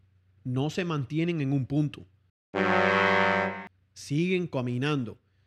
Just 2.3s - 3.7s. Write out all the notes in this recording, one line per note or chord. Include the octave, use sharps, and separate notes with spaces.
G2 F#3